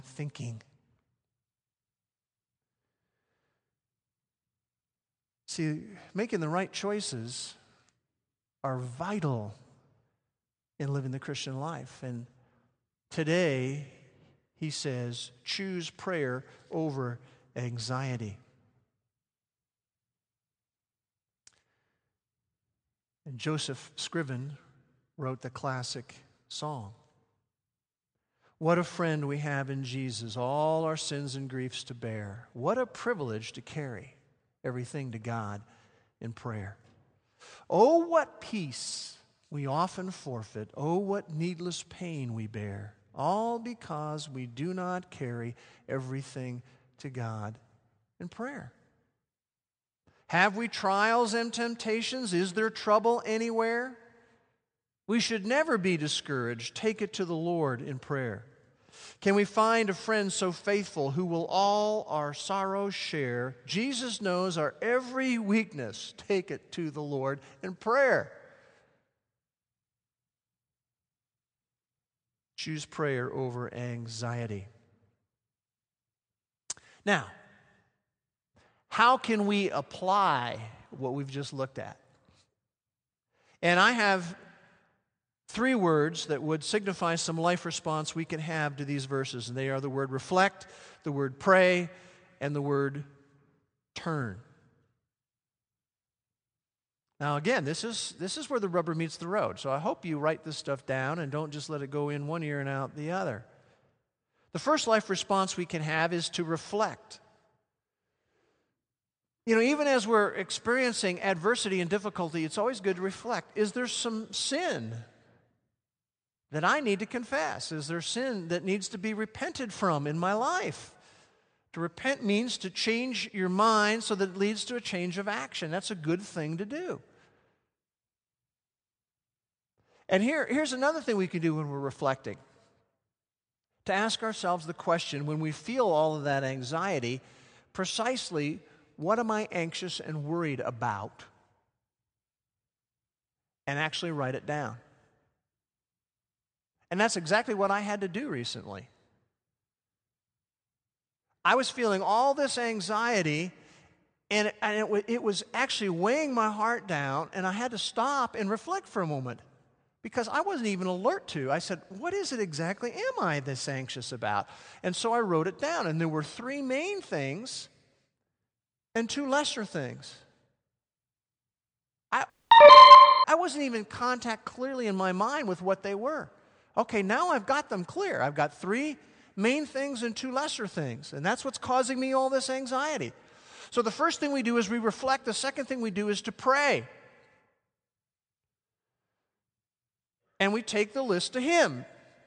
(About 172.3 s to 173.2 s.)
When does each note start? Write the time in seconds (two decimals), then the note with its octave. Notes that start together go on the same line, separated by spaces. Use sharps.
172.51 A#5
172.60 D5
172.69 C6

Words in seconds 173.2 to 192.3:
I wasn't even in contact clearly in my mind with what they were. Okay, now I've got them clear. I've got three main things and two lesser things. And that's what's causing me all this anxiety. So the first thing we do is we reflect. The second thing we do is to pray. And we take the list to Him.